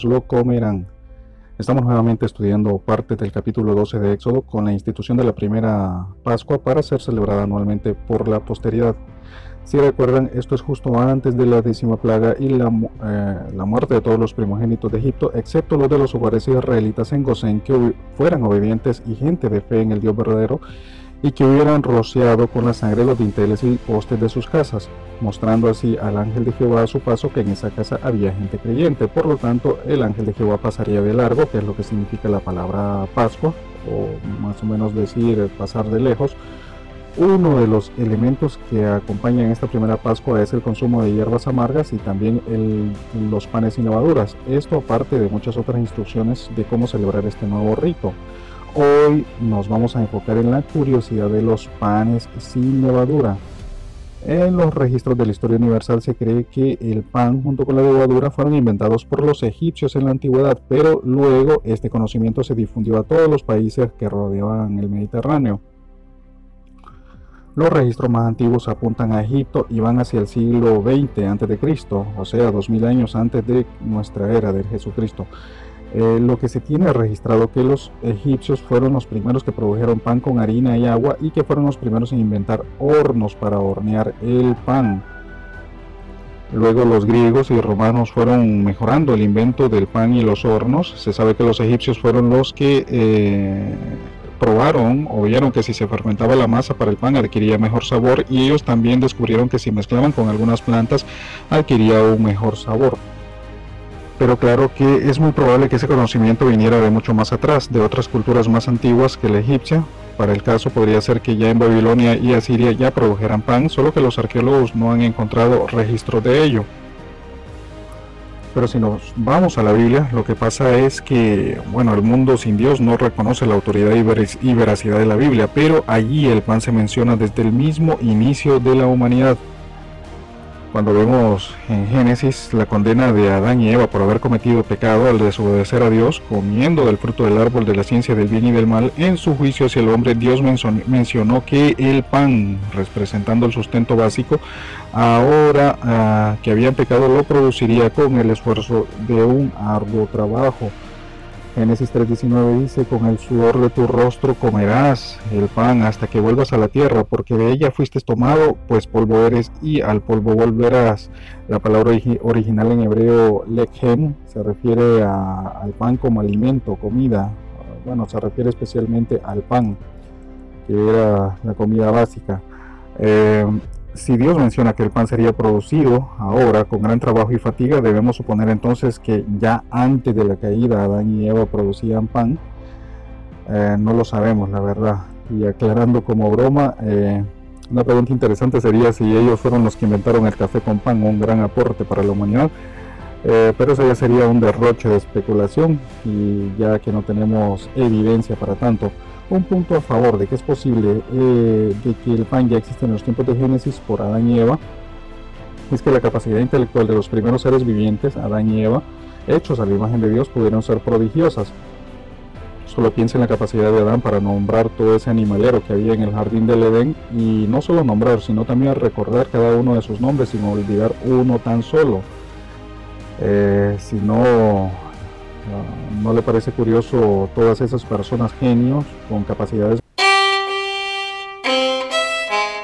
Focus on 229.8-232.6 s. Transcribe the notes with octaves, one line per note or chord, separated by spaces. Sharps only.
G4
G4
C4
E5
G#3